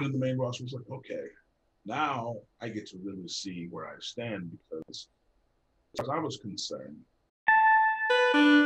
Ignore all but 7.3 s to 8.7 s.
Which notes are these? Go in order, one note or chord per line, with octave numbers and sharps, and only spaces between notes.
A5
B4
D4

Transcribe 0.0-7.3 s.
to the main roster was like, okay, now I get to really see where I stand because as I was concerned,